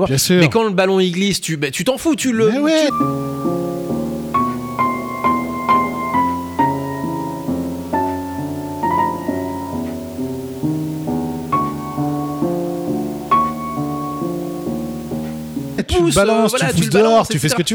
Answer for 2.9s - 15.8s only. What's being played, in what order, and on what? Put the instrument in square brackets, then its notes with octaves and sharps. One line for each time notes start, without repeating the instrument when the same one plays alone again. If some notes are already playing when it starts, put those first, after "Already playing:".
Already playing: [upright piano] D#2 D6
C#3
F3
D#2
B2 C#6
B2 C6
E2 C6
E2 C6
F2 B5
C#3 A#5
E3
F2
F#2 A5
D3
F3 A#5
B5
A#5
F#2
E2
C3
D#3
E2
D2 C#6
D3
F3
D2
D#2 C#6
D3
F3
D#2
D#2
C#3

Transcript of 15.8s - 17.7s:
le tu le pousses, balances, voilà, tu le pousses dehors, tu fais ce que tu